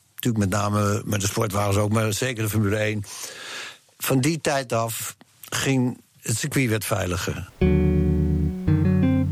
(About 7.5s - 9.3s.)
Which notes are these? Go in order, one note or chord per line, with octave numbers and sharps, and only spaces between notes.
D#2 D3 F#3
F#2 D3 D#3
F#3
C4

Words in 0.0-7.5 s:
Natuurlijk met name met de sportwagens ook, maar zeker de Formule 1. Van die tijd af ging het circuit werd veiliger.